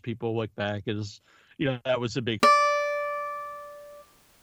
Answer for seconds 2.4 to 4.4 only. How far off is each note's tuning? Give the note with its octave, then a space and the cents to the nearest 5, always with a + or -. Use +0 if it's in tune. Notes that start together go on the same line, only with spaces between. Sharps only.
D5 -10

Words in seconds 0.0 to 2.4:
people look back as you know that was a big